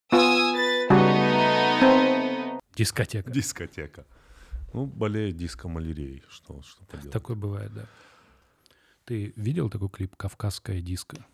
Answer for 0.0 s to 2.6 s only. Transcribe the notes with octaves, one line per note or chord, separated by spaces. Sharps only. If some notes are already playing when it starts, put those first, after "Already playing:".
B3 F4 G#5 D#6 E6
B4 A6
C#3 G3 A3 B3 D#4 F#4
C4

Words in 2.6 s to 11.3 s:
Дискотека. дискотека. Ну, болеет дискомалярией. Что, что поделать? Такое бывает, да. Ты видел такой клип «Кавказская диско»?